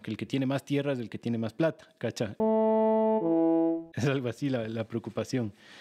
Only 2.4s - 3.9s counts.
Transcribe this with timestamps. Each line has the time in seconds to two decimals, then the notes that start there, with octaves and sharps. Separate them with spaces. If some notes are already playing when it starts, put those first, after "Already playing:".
Already playing: A3
3.21 E3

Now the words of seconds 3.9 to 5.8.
Es algo así la, la preocupación.